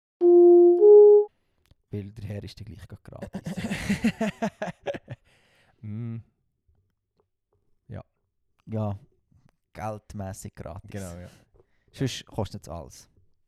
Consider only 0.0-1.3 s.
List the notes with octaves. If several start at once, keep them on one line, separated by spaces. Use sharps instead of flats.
F4
G#4